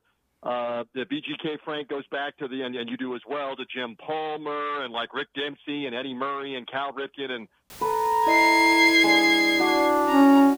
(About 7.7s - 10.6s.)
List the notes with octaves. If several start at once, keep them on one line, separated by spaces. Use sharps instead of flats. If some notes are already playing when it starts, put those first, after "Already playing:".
A4 B4 A#5
E4 C5 D#5 G#6 C7
G#3 D4 A5
D4 F#4
C#4 A#5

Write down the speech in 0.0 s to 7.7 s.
uh, uh, the VGK Frank goes back to the and, and you do as well to Jim Palmer and like Rick Dempsey and Eddie Murray and Cal Ripken and